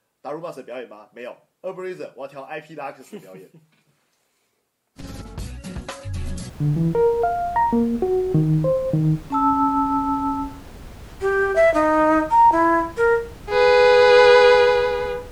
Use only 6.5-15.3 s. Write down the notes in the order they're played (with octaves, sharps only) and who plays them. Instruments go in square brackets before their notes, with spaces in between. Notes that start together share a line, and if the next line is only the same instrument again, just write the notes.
[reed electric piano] D3
E3
A#4
F5
A#5
A#3
F#4
D#3
C5
D#3
[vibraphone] C#4 A5 E6
[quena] G4
E5
D#4
A#5
E4
A#4
[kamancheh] G#4 B4